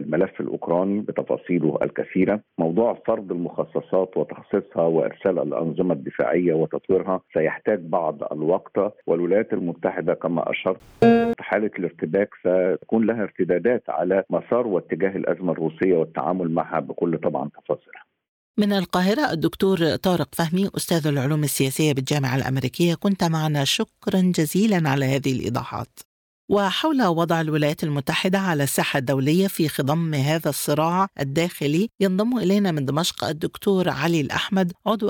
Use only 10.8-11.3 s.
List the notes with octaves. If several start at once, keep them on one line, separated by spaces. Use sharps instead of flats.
A#3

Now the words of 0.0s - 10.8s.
الملف الاوكراني بتفاصيله الكثيرة. موضوع فرض المخصصات وتخصيصها وإرسال الأنظمة الدفاعية وتطويرها سيحتاج بعض الوقت. والولايات المتحدة كما أشرت